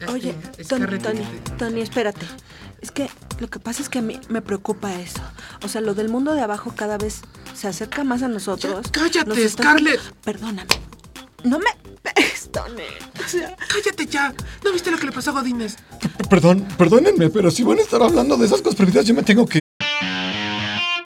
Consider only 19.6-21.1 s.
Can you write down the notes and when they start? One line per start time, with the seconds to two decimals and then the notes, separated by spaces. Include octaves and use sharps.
19.81 D4
20.01 F#2
20.32 G#2
20.58 G#2
20.77 F4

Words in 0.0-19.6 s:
Oye, Tony, Tony, Tony, espérate. Es que lo que pasa es que a mí me preocupa eso. O sea, lo del mundo de abajo cada vez se acerca más a nosotros. Ya, cállate, Nos está- Scarlett. Perdóname. No me pegues, Tony. O sea, Cállate ya. ¿No viste lo que le pasó a Godínez? Perdón, perdónenme, pero si van a estar hablando de esas conspiraciones, yo me tengo que